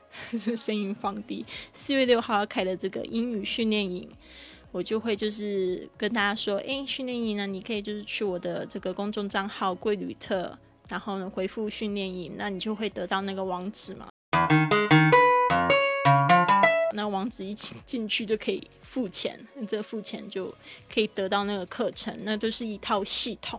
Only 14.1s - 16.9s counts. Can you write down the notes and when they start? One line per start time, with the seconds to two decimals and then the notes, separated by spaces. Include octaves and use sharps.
14.33 E2
14.50 D#3
14.71 G#3
14.91 D#3
15.12 B4
15.50 F2
15.70 C#5
16.05 C#3
16.29 F3
16.48 G3
16.63 E5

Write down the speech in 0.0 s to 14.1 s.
这声音放低，四月六号要开的这个英语训练营，我就会就是跟大家说，诶，训练营呢，你可以就是去我的这个公众账号“贵旅特”。然后呢，回复训练营，那你就会得到那个网址嘛？